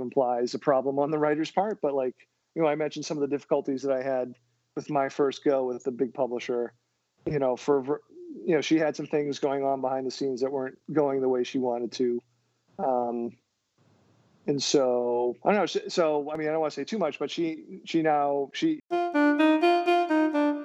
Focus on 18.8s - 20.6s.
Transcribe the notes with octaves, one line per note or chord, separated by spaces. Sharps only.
F4
D4
D#4
F4
F4
D#4
D4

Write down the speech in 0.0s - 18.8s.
of implies a problem on the writer's part, but like, you know, I mentioned some of the difficulties that I had with my first go with the big publisher, you know, for you know, she had some things going on behind the scenes that weren't going the way she wanted to. Um, and so I don't know. So I mean, I don't want to say too much, but she she now she